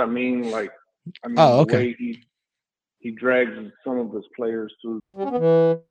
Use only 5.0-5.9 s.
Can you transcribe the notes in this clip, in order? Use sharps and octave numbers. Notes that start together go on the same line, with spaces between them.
G3
C#4
B3
E3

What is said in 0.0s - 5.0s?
I mean. Like, I mean, Oh, okay. he he drags some of his players through